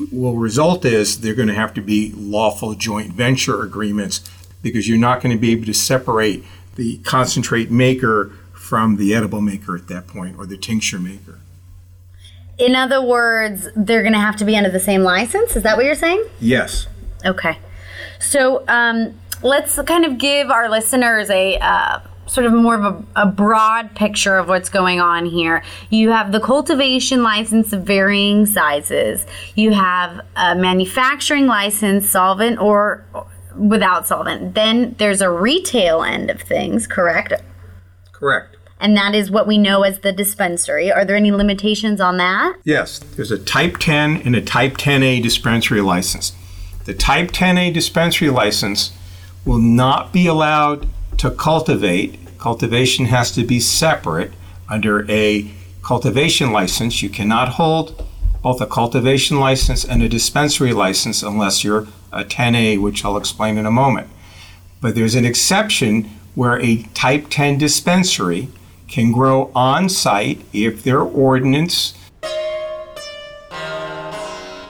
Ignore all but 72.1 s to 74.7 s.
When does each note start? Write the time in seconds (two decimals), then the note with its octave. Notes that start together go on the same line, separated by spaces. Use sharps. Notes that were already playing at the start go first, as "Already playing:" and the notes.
72.23 F4 C#5 D#5
72.96 D5
73.51 D#2 D#3 F3
74.12 F#2 G#3